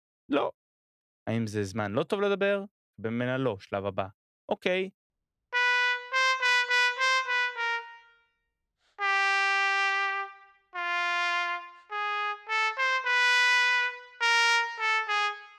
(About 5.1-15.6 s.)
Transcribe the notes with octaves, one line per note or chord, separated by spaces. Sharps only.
B4
C5
B4
B4
C5
B4
A#4
G4
F4
G#4
A4
C5
B4
A#4
A4
G#4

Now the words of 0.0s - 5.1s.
לא. האם זה זמן לא טוב לדבר? במנה לא, שלב הבא. אוקיי,